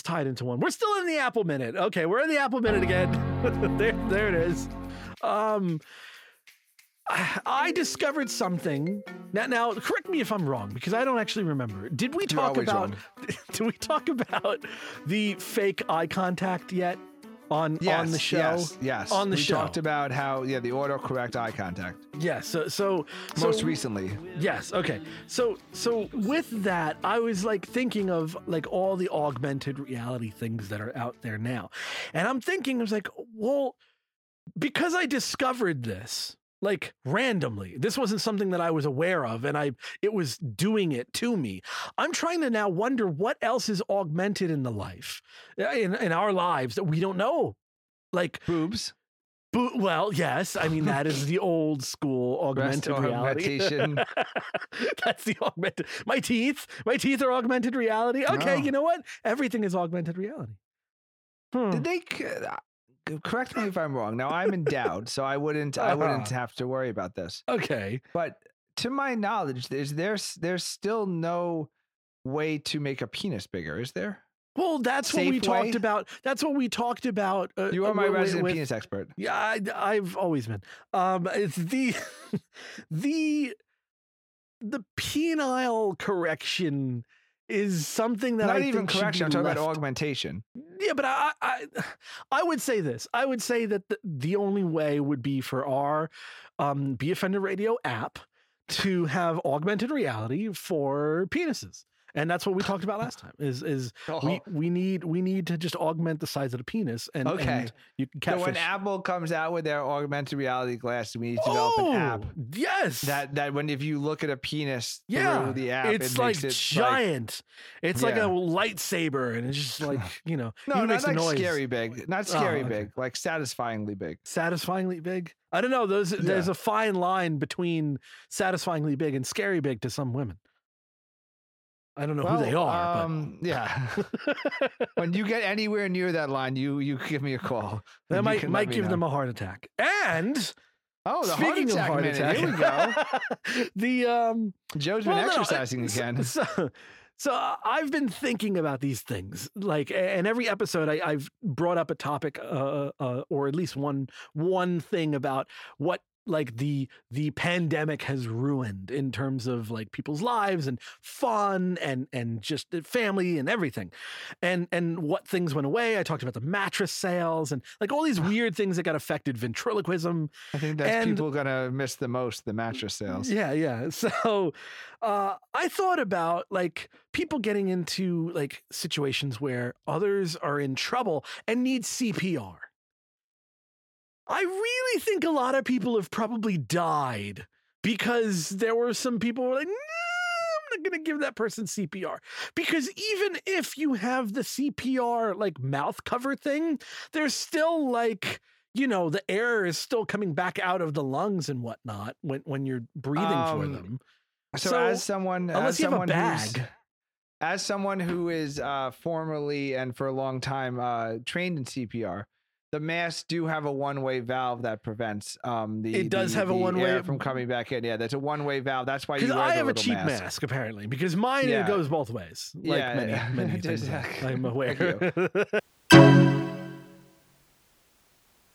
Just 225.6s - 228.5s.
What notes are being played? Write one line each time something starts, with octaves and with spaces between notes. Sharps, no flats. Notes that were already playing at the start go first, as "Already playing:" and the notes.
C#3 F#3 E4 B5 G6 E7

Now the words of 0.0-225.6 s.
tied into one. We're still in the Apple Minute. Okay, we're in the Apple Minute again. there, there it is. Um, I, discovered something. Now, now, correct me if I'm wrong because I don't actually remember. Did we talk about? Did we talk about the fake eye contact yet on Yes, on the show? Yes. Yes. On the show. we show. talked about how yeah the autocorrect eye contact Yes. So, so most so- recently. Yes. Okay. So so with that, I was like thinking of like all the augmented reality things that are out there now. And I'm thinking, I was like, well, because I discovered this like randomly. This wasn't something that I was aware of and I it was doing it to me. I'm trying to now wonder what else is augmented in the life in, in our lives that we don't know. Like Boobs. bo- well, yes, I mean that is the old school augmented reality. That's the augmented. My teeth, my teeth are augmented reality. Okay, No. you know what? Everything is augmented reality. Hmm. Did they correct me if I'm wrong? Now I'm in doubt, so I wouldn't I wouldn't Uh-huh. have to worry about this. Okay. But to my knowledge, is there's there's still no way to make a penis bigger, is there? Well, that's what we way? talked about. That's what we talked about. uh, You are my with- resident with- penis expert. Yeah, I, I've always been. Um, it's the the the penile correction is something that Not I even correction. I'm talking about augmentation. Yeah, but I, I, I would say this. I would say that the, the only way would be for our um, Be Offended Radio app to have augmented reality for penises, and that's what we talked about last time. Is is oh. we, we need we need to just augment the size of the penis, and Okay. and you can So when Apple comes out with their augmented reality glasses, we need to develop oh, an app yes, that that when if you look at a penis yeah, through the app, it's it like makes it giant. it's like a lightsaber, and it's just like you know, no, not like noise. scary big, not oh, scary Oh, okay. big, like satisfyingly big. satisfyingly big. I don't know. There's there's a fine line between satisfyingly big and scary big to some women. I don't know who they are, Um, yeah. when you get anywhere near that line, you you give me a call. that might might give know. them a heart attack. And Oh, the Speaking heart of attack heart attack, Here we go. the um, Joe's been Well, no, exercising so- again. So, so I've been thinking about these things, like, and every episode I, I've brought up a topic, uh, uh, or at least one one thing about what like the the pandemic has ruined in terms of like people's lives and fun and and just family and everything and and what things went away i talked about the mattress sales and like all these weird things that got affected ventriloquism I think that's and- people gonna miss the most the mattress sales. yeah, yeah. So uh, I thought about like people getting into like situations where others are in trouble and need CPR. I really think a lot of people have probably died because there were some people who were like, no, I'm not going to give that person CPR. Because even if you have the CPR like mouth cover thing, there's still like, you know, the air is still coming back out of the lungs and whatnot when, when you're breathing for Um, them. So, So, as someone, Unless as you have a bag. as someone who is uh, formerly and for a long time uh, trained in CPR, the masks do have a one-way valve that prevents um, the. It does the- have a one-way- air from coming back in. Yeah, that's a one-way valve. That's why you wear I have a cheap mask. mask. apparently, because mine Yeah. goes both ways. Like Yeah, many, yeah. many things. I'm aware.